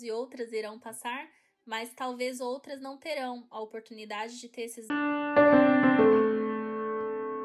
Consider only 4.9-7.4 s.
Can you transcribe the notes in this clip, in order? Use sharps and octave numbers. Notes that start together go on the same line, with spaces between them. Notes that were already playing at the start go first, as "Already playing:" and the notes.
Already playing: D4
D4
C4
C4
A3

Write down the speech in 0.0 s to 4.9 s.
e outras irão passar, mas talvez outras não terão a oportunidade de ter esses